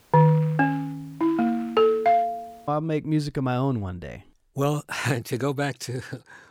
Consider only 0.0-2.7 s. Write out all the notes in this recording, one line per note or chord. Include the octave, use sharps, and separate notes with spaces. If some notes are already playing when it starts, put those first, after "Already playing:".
D#3
C#4
E4
A#3
A4
F5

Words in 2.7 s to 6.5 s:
I'll make music of my own one day. Well, to go back to